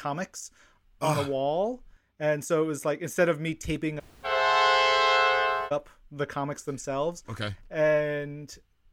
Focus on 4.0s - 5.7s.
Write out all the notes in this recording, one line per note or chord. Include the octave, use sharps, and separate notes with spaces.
G#4 A4 C5 E5 F#5